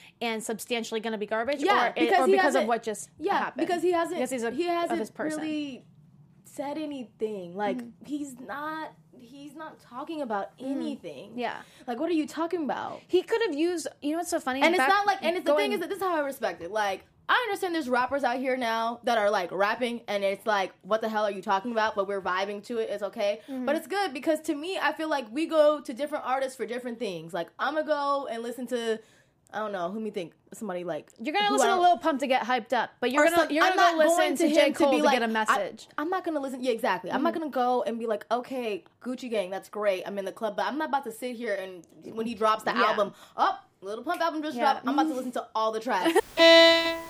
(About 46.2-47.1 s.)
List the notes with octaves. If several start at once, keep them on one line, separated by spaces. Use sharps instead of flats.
E4